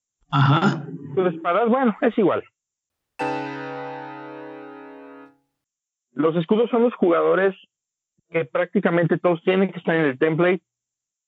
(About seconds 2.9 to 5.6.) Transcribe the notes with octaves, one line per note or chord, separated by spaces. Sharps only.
C#3 D#4 B4 G5 A5 E7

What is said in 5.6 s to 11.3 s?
Los escudos son los jugadores que prácticamente todos tienen que estar en el template,